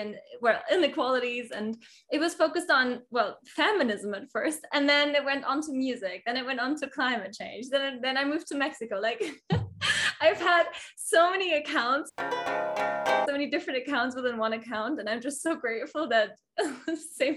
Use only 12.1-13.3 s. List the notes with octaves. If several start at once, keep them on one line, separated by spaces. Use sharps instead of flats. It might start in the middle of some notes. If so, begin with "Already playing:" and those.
C#3 F3
B4
C#3 F3 G#3
C#3 F3 G#3
C3 E3 G#3 C5